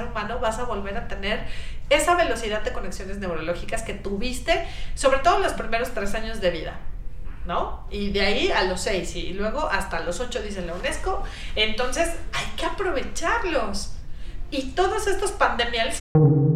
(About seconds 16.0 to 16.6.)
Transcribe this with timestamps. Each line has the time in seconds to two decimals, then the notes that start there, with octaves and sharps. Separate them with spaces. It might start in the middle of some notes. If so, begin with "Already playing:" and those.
16.15 D#3
16.23 C#3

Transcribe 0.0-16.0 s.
humano vas a volver a tener esa velocidad de conexiones neurológicas que tuviste, sobre todo en los primeros tres años de vida. ¿No? Y de ahí a los seis y luego hasta los ocho, dice la UNESCO. Entonces hay que aprovecharlos. Y todos estos pandemiales